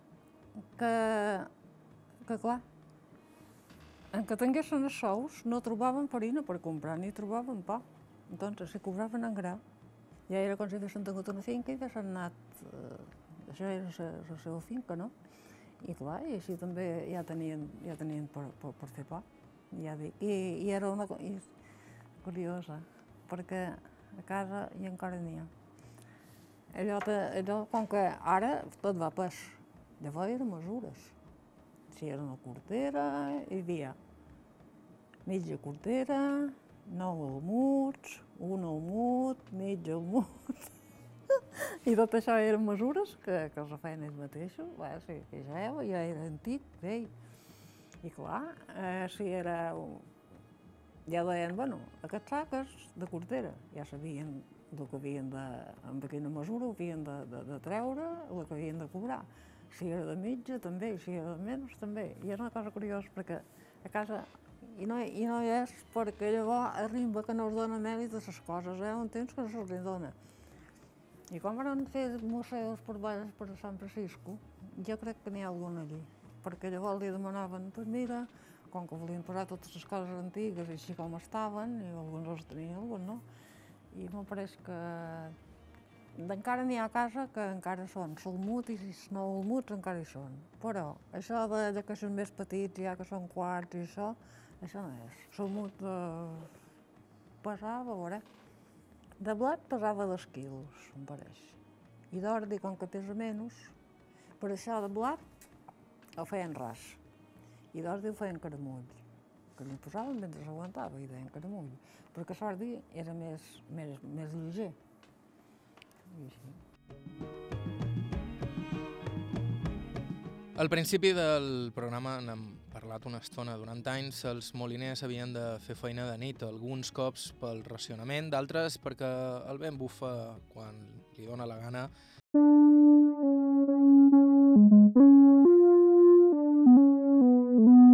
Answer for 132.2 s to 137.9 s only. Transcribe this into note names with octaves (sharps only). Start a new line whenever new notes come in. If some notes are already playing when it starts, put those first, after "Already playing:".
D4
C#4
C#4
C#4
G#3
G#3
B3
C#4
F4
D4
B3
C#4
B3
A3
B3